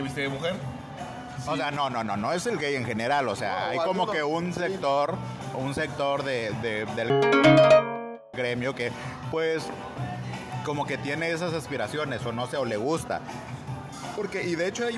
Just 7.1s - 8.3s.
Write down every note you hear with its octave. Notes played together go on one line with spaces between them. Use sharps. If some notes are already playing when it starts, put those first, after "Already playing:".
Already playing: C#3 G#4
A#3
C#4
C#3 D#4
D#5
A#3
D#5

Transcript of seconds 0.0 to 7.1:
viste de mujer? O sea, no, no, no, no es el gay en general, o sea, No, hay como que un sí. sector, un sector de, de- del